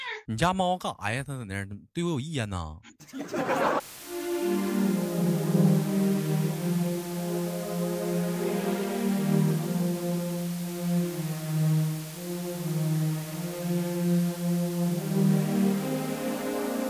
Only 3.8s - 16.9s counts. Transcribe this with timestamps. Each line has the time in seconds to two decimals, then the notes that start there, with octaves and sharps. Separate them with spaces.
3.98 D4 F4
4.38 G3 A#3
4.77 F3 G#3
5.14 D#3 G3
6.31 F3
7.08 F3 G#3
7.47 F3 G#3
7.86 F3 G#3
8.24 G3 A#3
9.02 D#3 G3
9.40 F3
10.57 F3
10.96 D#3
12.11 F3
12.51 D#3
13.28 F3
13.67 F3
14.82 D#3 G3
15.21 G3 A#3
15.60 G#3 C4
15.99 A#3 D4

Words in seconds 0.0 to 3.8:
你家猫干啥呀？它在那儿对我有意见呢？